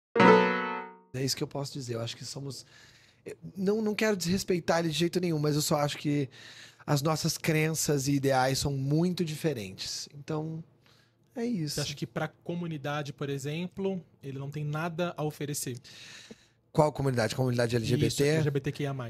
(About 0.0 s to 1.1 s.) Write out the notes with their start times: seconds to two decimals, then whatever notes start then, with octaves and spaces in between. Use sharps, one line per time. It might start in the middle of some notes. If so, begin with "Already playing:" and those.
0.16 A#3
0.20 F#3
0.24 B3
0.28 A4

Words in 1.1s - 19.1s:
É isso que eu posso dizer. Eu acho que somos. Não, não quero desrespeitar ele de jeito nenhum, mas eu só acho que as nossas crenças e ideais são muito diferentes. Então, é isso. Você acha que pra comunidade, por exemplo, ele não tem nada a oferecer? Qual comunidade? Comunidade LGBT? Isso, LGBTQIA+.